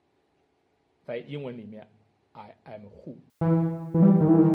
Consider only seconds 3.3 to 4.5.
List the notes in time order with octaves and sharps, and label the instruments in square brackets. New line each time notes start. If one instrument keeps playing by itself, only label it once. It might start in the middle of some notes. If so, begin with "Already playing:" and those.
[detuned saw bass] E3
E3
G3
D#3
E3
D#3